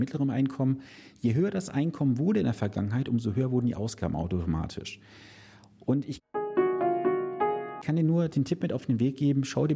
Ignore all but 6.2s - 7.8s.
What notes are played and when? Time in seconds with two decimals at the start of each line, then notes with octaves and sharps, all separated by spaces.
6.34 G#4
6.57 F#4
6.81 F4
7.05 F#4
7.40 G#4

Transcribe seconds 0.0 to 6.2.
mittlerem Einkommen. Je höher das Einkommen wurde in der Vergangenheit, umso höher wurden die Ausgaben automatisch. Und ich